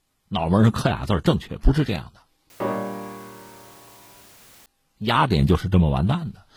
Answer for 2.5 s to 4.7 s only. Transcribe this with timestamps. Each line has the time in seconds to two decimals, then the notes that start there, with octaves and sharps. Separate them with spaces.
2.60 A#2 G3 A#3 D4 C#5 D#5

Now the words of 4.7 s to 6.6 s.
雅典就是这么完蛋的。